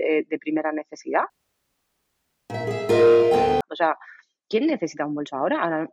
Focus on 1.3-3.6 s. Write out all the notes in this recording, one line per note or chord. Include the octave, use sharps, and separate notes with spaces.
A#2 E5
G#4 E5
F4 A#4 D#5 E5
D2 B3 A4 G5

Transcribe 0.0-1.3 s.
de primera necesidad.